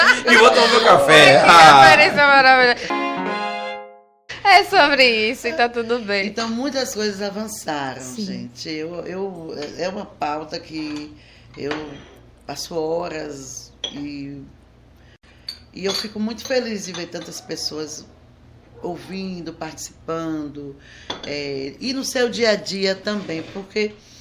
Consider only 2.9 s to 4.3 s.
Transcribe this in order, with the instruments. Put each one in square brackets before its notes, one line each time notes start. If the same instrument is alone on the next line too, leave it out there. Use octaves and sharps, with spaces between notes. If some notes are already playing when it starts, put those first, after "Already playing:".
Already playing: [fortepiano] G#3 [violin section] A#3 C#4 F4
[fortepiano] F#3
[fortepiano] G#3 [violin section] G#4 C5 F5 G#5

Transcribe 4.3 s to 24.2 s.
É sobre isso e tá tudo bem. Então, muitas coisas avançaram, Sim. gente. Eu, eu, é uma pauta que eu passo horas e, e eu fico muito feliz de ver tantas pessoas ouvindo, participando, é, e no seu dia a dia também, porque